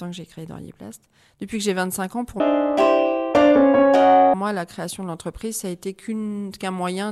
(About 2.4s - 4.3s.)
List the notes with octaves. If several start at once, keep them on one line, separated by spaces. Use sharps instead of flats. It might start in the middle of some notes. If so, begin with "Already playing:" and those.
Already playing: D4 D#4 G#4 C5 D5 E5
E4 G4 C5
D4 C5 D5 F5 A#5 D6
C#4 C#5
C#4 C#5
F#4 A#4 D#5 F#5